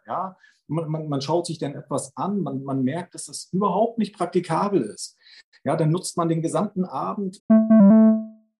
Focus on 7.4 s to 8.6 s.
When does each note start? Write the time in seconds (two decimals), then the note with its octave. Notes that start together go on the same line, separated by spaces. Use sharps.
7.50 A3
7.70 A3
7.80 G3
7.90 A3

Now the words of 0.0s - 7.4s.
Ja. Man, man, man schaut sich dann etwas an, man, man merkt, dass das überhaupt nicht praktikabel ist. Ja, dann nutzt man den gesamten Abend,